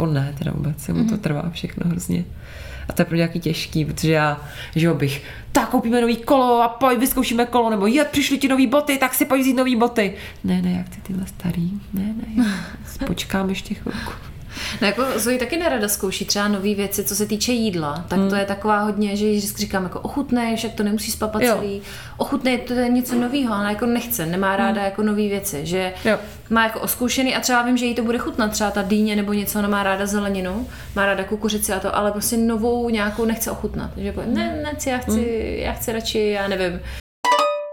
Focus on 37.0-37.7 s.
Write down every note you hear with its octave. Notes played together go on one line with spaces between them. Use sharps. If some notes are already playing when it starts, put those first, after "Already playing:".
B5
D5
D#6